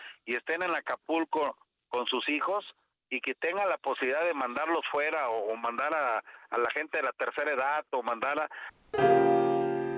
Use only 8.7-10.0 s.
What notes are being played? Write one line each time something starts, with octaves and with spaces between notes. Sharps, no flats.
G#4
C#3 F3 A#3 G4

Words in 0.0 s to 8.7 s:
y estén en Acapulco con sus hijos y que tengan la posibilidad de mandarlos fuera o, mandar a, la gente de la tercera edad o mandar